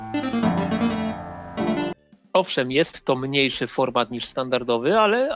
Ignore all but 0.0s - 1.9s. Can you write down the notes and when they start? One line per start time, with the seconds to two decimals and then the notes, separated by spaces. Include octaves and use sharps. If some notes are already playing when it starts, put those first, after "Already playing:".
Already playing: A2 A3
0.14 D4
0.23 C4
0.33 A#3
0.43 G1 F2 D3 A3
0.58 G3
0.71 A3
0.81 A#3
0.90 A3
1.57 G1 G2 D3 F3 A3
1.67 A3
1.77 D4